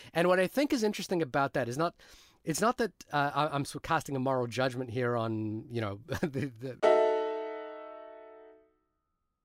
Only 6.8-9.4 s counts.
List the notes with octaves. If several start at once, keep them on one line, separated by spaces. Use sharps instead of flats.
D#4 F#4 A4 E5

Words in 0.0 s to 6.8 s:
And what I think is interesting about that is not it's not that uh, I'm casting a moral judgment here on you know the, the